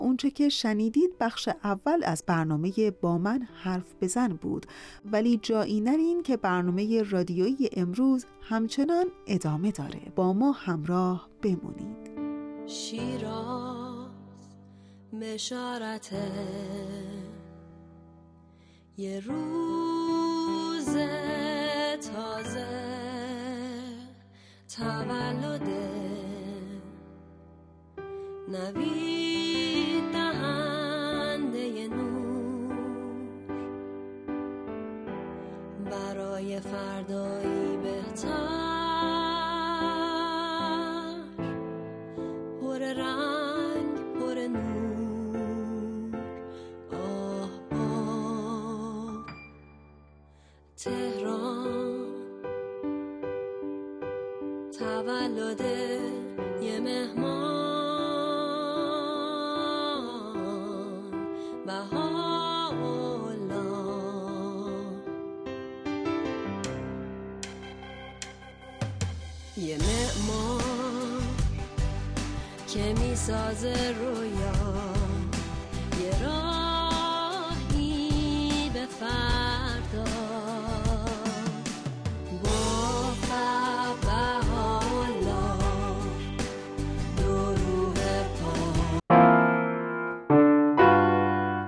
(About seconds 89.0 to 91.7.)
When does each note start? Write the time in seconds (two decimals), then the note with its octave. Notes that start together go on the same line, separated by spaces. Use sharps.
89.10 E3 F3 A#3 C4 E4 F4
90.30 D3 D4
90.77 G2 F4 F#4 B4 B5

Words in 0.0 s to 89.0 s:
اونچه که شنیدید بخش اول از برنامه با من حرف بزن بود. ولی جایی نرین که برنامه رادیویی امروز همچنان ادامه داره. با ما همراه بمونید. شیراز مشارته یه روز تازه تولده. نوید دهنده نور برای فردایی